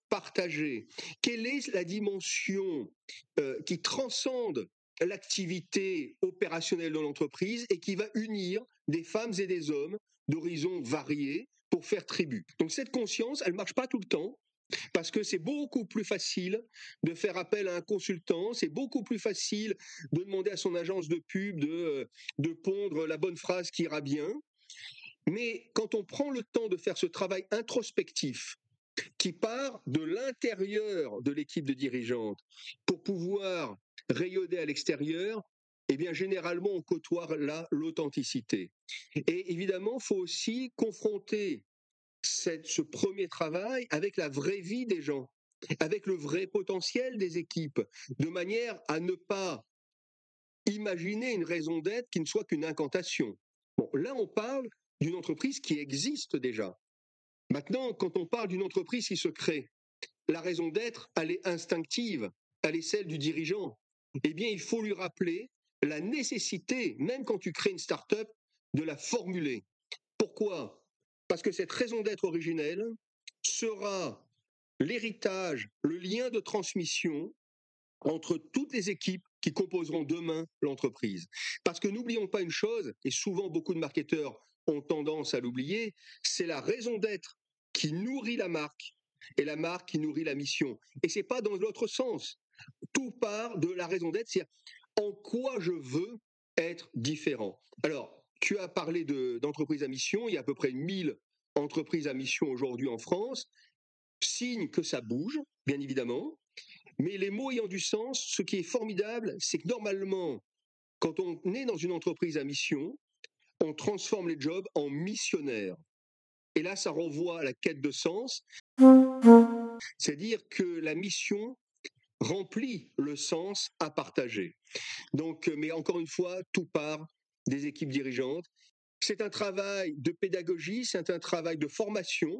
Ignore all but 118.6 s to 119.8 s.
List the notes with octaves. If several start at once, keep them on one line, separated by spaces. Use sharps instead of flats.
C4
A#3